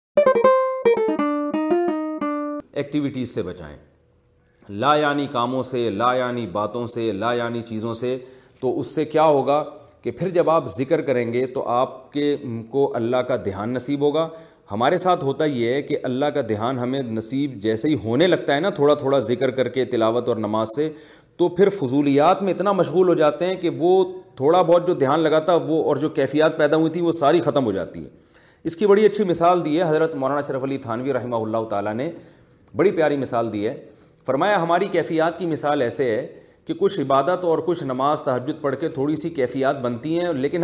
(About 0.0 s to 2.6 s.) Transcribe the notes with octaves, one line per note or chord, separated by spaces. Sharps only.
D5
C5
A#4
C5
A#4
A4
D#4
D4
D#4
F4
D#4
D4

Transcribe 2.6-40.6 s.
ایکٹیویٹیز سے بچائیں لا یعنی کاموں سے لا یعنی باتوں سے لا یعنی چیزوں سے تو اس سے کیا ہوگا کہ پھر جب آپ ذکر کریں گے تو آپ کے کو اللہ کا دھیان نصیب ہوگا ہمارے ساتھ ہوتا یہ ہے کہ اللہ کا دھیان ہمیں نصیب جیسے ہی ہونے لگتا ہے نا تھوڑا تھوڑا ذکر کر کے تلاوت اور نماز سے تو پھر فضولیات میں اتنا مشغول ہو جاتے ہیں کہ وہ تھوڑا بہت جو دھیان لگاتا وہ اور جو کیفیات پیدا ہوئی تھی وہ ساری ختم ہو جاتی ہے اس کی بڑی اچھی مثال دی ہے حضرت مولانا شرف علی تھانوی رحمہ اللہ تعالیٰ نے بڑی پیاری مثال دی ہے فرمایا ہماری کیفیات کی مثال ایسے ہے کہ کچھ عبادت اور کچھ نماز تحجد پڑھ کے تھوڑی سی کیفیات بنتی ہیں لیکن